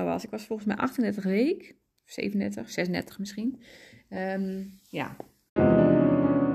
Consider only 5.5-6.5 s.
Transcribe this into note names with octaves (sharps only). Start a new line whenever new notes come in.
E2 C3 F3 G#3 D#4
D#4
D4
C#4
C#4